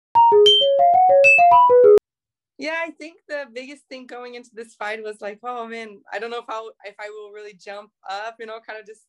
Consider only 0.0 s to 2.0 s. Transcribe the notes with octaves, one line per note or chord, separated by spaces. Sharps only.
A#5
G#4
G7
C#5
F5
F#5
C#5
E7
F5
B5
B4
G#4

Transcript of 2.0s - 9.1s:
yeah, I think the biggest thing going into this fight was like, oh man, I don't know if I if I will really jump up, you know, kind of just